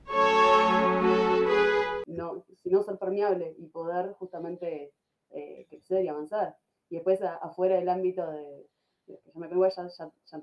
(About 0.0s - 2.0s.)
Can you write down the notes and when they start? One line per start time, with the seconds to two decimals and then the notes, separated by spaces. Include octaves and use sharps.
0.12 F#3 A3 C#4 A4 C#5
1.03 F#4 A4
1.48 G#4 B4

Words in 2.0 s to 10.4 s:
no, sino ser permeable y poder justamente eh, crecer y avanzar. Y después afuera del ámbito de, yo me pego ya, ya, en